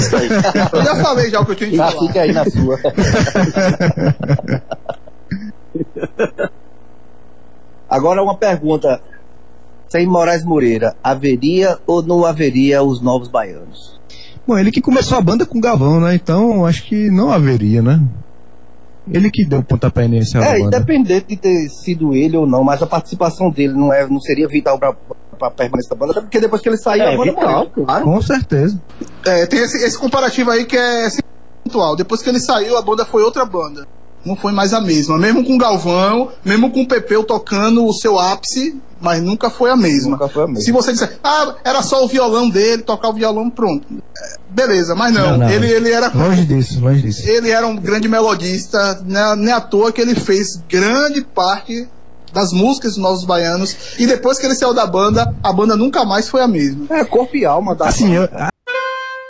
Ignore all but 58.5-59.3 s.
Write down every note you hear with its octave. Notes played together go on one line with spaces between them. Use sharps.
B4
C5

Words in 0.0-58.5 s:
isso aí. Eu já falei já o que eu tinha de Já falar. fica aí na sua. Agora uma pergunta. Sem Moraes Moreira, haveria ou não haveria os novos baianos? Bom, ele que começou a banda com o Gavão, né? Então acho que não haveria, né? Ele que deu o pontapé inicial É, da banda. independente de ter sido ele ou não, mas a participação dele não, é, não seria vital pra, pra permanência da banda, até porque depois que ele saiu, É, a banda vital, morreu. claro. Com certeza. É, tem esse, esse comparativo aí que é pontual. Depois que ele saiu, a banda foi outra banda. Não foi mais a mesma. Mesmo com o Galvão, mesmo com o Pepeu tocando o seu ápice, mas nunca foi a mesma. Nunca foi a mesma. Se você disser, ah, era só o violão dele, tocar o violão, pronto. É, beleza, mas não. Não, não. Ele, ele era. Longe disso, longe disso. Ele era um grande melodista, né, nem à toa que ele fez grande parte das músicas dos Novos Baianos. E depois que ele saiu da banda, a banda nunca mais foi a mesma. É, corpo e alma da Assim, eu- a,